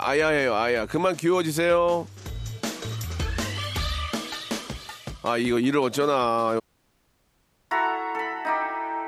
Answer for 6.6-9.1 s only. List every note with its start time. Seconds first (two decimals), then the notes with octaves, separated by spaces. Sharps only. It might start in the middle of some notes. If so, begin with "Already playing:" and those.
7.71 E4 F#4 A4 A#5
8.15 A4 B5
8.45 D#4 E4 G4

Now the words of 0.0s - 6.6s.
아야해요, 아야. 그만 귀여워지세요. 아, 이거 일을 어쩌나.